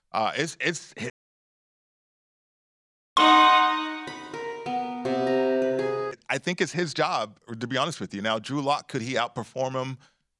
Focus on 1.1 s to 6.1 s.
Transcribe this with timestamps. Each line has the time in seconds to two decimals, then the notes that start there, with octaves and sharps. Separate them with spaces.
3.17 D#4 F#5 C6
4.07 B5
4.34 A#4
4.66 B3
5.05 C3
5.27 A#5
5.62 B4
5.79 G#4